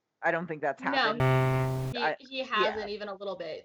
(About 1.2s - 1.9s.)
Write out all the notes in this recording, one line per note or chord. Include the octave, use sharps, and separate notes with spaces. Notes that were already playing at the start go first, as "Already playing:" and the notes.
Already playing: C3